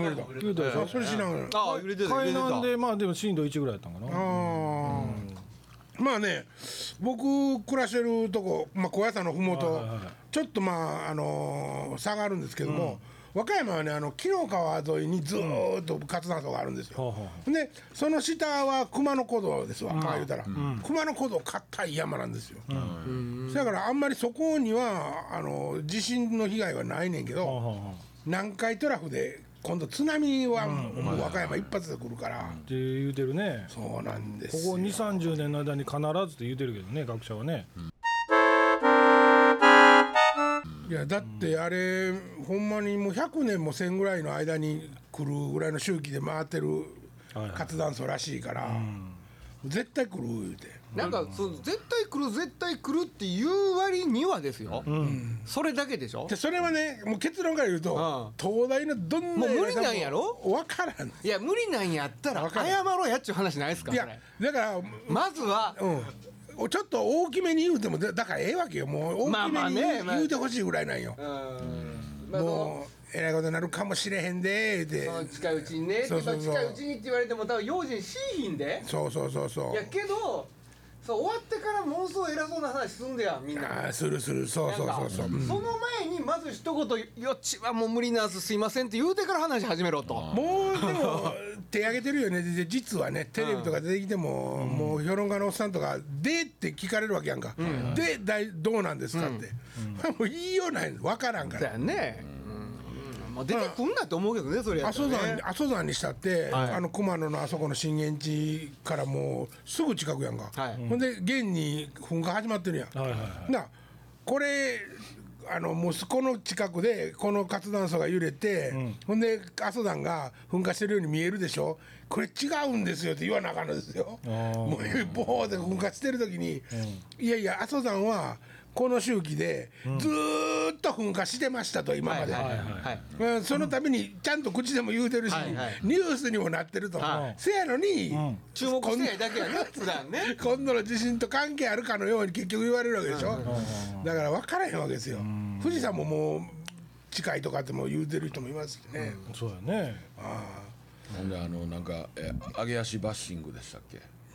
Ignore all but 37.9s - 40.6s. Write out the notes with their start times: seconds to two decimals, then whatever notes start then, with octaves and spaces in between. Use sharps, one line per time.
38.04 A#5
38.31 E4 A4 C5 C#5
38.83 C4 D4 A#4
39.62 C4 D4 G#4 G#5 B5 F6
40.15 D#5 F#5 A5 A#5
40.37 D4 E6